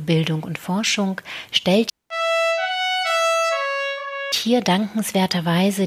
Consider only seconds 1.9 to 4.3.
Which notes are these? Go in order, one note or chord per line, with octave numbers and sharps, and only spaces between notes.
E5
F#5
E5
C#5
C#5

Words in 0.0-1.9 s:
Bildung und Forschung, stellt